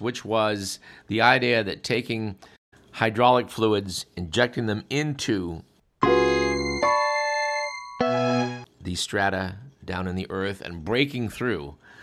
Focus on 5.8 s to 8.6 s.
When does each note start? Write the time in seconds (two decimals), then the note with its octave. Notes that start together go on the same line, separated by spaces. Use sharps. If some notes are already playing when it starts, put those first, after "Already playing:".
6.03 C#2 C#3 F4 F#4 G#4 B4 C6 C7
6.83 D5 A5 B5 C#6
8.01 B2 B3 E5 G#5